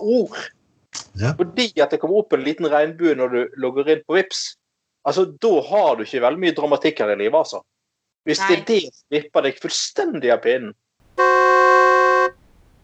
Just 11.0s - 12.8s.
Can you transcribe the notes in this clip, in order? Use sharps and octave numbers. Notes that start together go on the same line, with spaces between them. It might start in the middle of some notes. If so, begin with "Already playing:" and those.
F#4 C5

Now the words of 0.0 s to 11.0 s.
ord Ja. fordi at det kommer opp en liten regnbue når du logger inn på Vips, altså da har du ikke veldig mye dramatikk her i livet, altså. Hvis det er Nei. det som vipper deg fullstendig av pinnen,